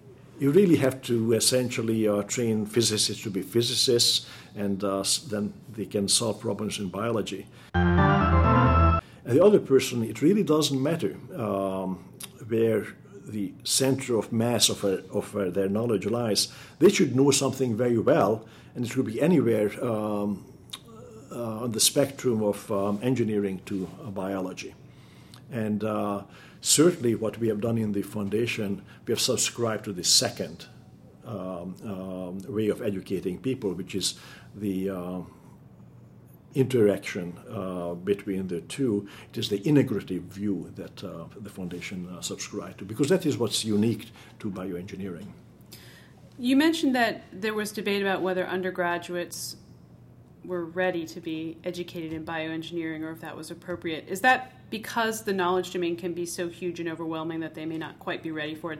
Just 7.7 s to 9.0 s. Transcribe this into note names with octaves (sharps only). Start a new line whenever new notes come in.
F2 G5
D3 G3 A5
F5
E2 E5
C5
B2 A3 C4 E5
F5
E2 E5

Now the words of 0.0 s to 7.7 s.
you really have to essentially uh, train physicists to be physicists, and uh, then they can solve problems in biology.